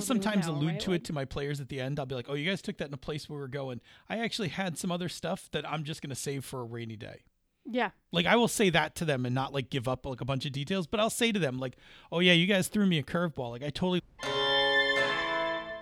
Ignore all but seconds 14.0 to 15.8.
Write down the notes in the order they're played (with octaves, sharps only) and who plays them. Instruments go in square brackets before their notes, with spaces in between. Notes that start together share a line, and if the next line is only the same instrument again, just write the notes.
[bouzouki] C#3 C#4 [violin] C6 A6
[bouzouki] E3 A3 E4